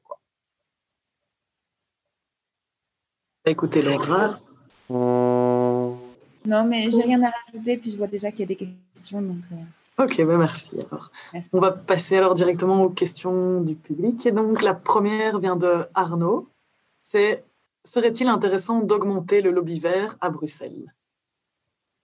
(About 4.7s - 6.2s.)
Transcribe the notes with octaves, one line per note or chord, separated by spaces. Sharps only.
B2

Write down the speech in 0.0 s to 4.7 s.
Quoi. Écoutez, Laura.